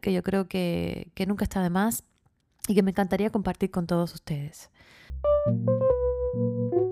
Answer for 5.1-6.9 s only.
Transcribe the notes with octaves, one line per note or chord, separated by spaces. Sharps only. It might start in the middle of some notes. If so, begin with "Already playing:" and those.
Already playing: C2
D5
A#2 F#3 A#3
C5
C5
C2 B4
A#2 F#3 A#3
F4
A2 F#4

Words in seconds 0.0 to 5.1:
que yo creo que, nunca está de más y que me encantaría compartir con todos ustedes.